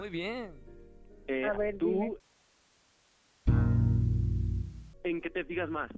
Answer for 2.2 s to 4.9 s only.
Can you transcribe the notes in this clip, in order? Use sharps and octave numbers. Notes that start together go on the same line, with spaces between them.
A#1 F#2 A#2 D#3